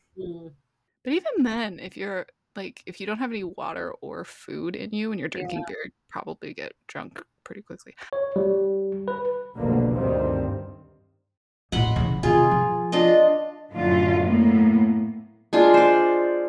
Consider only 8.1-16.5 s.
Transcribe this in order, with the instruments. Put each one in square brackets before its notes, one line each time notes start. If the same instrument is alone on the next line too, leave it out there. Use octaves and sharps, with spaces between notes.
[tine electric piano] C#5
G3
B4
[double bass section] F1 B1 B2 D3 A#3
D2 G2 D#3 G3 C4
[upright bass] E2 A2 [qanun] F#5 B5 C6
[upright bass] C#3 E3
[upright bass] C3 D#3 [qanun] F4 G#4
[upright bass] F3
[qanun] D4 F4 D#5
[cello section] F#2 A2 D3 F4
A2 A#3 B3
[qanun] G#3 D4 F4
C5 D5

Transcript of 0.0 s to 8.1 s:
Mm, But even then, if you're like if you don't have any water or food in you and you're drinking beer, you probably get drunk pretty quickly.